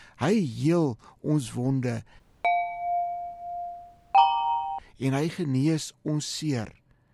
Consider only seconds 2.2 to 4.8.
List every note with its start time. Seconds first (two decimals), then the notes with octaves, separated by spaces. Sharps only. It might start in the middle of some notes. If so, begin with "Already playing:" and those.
2.45 F5
4.15 G5 A#5